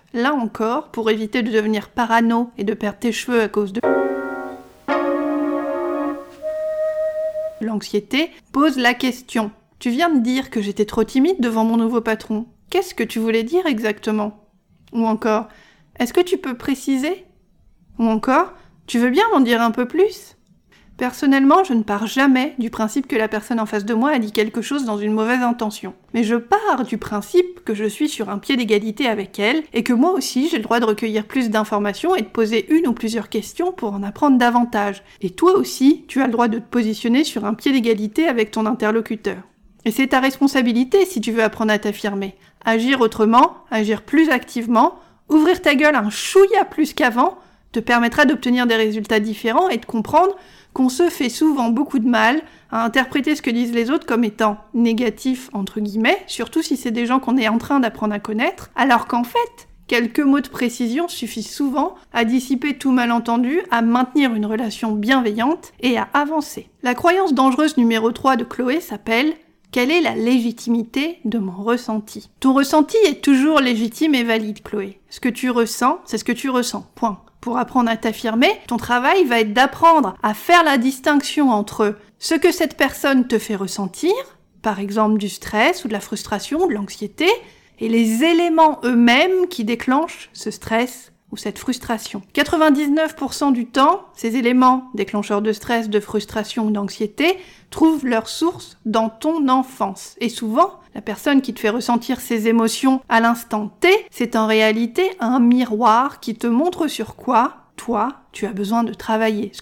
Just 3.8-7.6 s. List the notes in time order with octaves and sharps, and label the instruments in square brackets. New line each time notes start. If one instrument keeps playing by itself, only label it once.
[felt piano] C4 C#4 F#4 G4 A#4 D#5
[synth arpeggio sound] C#4 D4 F4 C#5 D#5
[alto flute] D#5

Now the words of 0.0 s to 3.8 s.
Là encore, pour éviter de devenir parano et de perdre tes cheveux à cause de